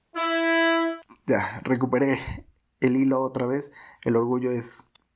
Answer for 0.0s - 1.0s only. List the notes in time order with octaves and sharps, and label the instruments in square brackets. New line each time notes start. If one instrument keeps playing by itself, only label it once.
[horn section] E4